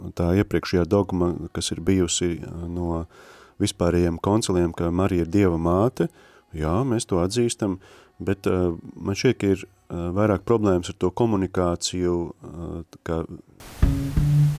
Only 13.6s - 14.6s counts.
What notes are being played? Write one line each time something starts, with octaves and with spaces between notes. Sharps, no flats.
C#3
D3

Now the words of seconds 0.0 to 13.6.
tā iepriekšējā dogma, kas ir bijusi uh, no vispārējiem konciliem, ka Marija ir Dieva māte, jā, mēs to atzīstam, bet uh, man šķiet, ka ir uh, vairāk problēmas ar to komunikāciju, uh, ka